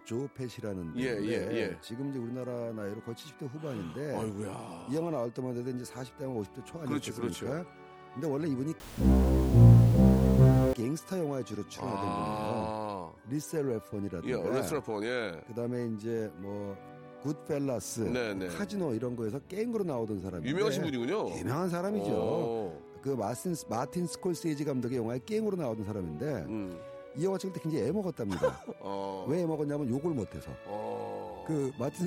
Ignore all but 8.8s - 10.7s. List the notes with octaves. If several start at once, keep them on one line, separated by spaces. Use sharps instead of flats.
C2
A#1
C2
C3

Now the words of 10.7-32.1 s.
갱스터 영화에 주로 출연하던 분이에요. 아, Lethal 예, Weapon이라든가 Lethal Weapon, 예. 그다음에 이제 뭐 Goodfellas, 네, 네. 카지노 이런 거에서 갱으로 나오던 사람인데 유명하신 분이군요. 유명한 사람이죠. 오, 그 마틴 마틴 스콜세지 감독의 영화에 갱으로 나오던 사람인데 음, 이 영화 찍을 때 굉장히 애먹었답니다. 어, 왜 애먹었냐면 욕을 못해서. 어, 그 마틴